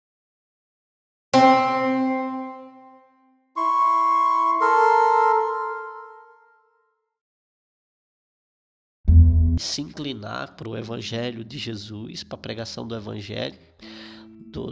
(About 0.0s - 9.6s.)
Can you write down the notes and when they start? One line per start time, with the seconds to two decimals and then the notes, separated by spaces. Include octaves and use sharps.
1.34 C4
3.56 E4 C6 C#6
4.61 A4 A#4 C6
9.08 E2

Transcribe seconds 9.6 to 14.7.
se inclinar para o Evangelho de Jesus, para a pregação do Evangelho do,